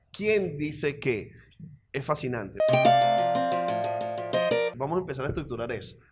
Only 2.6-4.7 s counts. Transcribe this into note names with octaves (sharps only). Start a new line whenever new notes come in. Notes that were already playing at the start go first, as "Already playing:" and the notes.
Already playing: D#5
C3 G5
A3 D5 F5
C3
F3
C4
F3
A2
F3
A2
F3
F3 C5 D#5
F3 A#4 D5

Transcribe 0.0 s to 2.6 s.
¿Quién dice qué? Es fascinante.